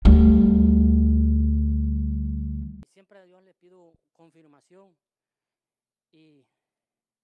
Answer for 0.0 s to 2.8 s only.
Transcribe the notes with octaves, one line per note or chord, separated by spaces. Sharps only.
D2 G3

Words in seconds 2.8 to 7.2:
siempre a Dios le pido confirmación. Y